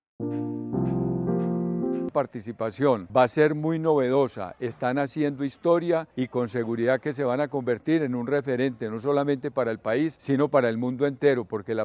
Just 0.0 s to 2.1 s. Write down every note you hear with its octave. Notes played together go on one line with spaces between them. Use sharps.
A#2 A#3 D4
C2 C3 F3
F3 A#3 G4
F3 C4 G4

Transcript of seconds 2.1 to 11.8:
participación. Va a ser muy novedosa, están haciendo historia y con seguridad que se van a convertir en un referente solamente para el país, sino para el mundo entero, porque la